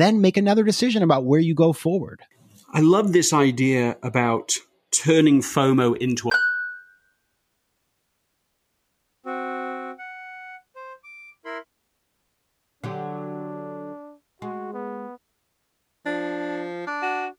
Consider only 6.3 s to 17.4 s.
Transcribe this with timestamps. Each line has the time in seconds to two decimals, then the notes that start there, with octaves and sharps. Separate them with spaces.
6.31 F#6 G6
9.26 C4 F#4
9.99 F#5
10.76 C5
11.04 D6
11.45 E4 A#4 B5 C6
12.84 D3 F#3 D4 G4
14.42 G#3 F#4
14.74 B3
16.06 F3 D4
16.87 D4
17.03 F#4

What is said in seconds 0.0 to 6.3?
then make another decision about where you go forward. I love this idea about turning FOMO into